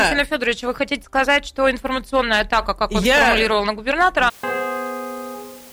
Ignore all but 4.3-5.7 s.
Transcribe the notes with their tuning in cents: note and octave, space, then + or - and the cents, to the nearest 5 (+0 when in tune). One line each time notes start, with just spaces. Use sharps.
B3 +0 G#4 -5 C5 +0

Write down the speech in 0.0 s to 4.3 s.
Валентина Федоровича, вы хотите сказать, что информационная атака, как он Я, сформулировал на губернатора, да.